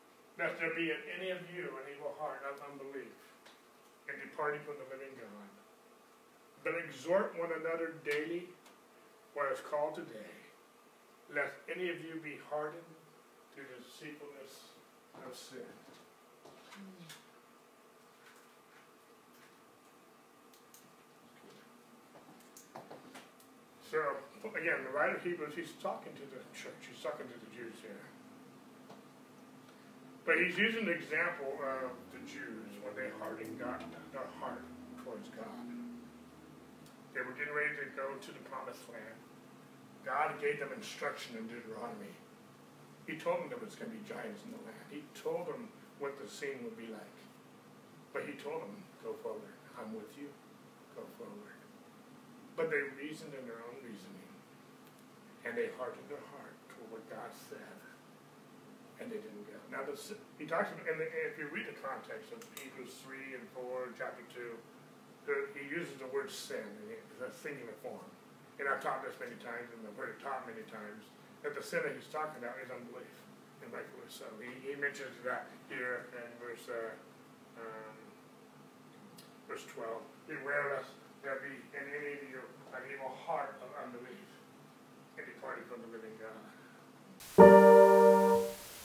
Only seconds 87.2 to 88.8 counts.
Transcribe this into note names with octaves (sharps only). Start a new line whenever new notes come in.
G3 A#4 D5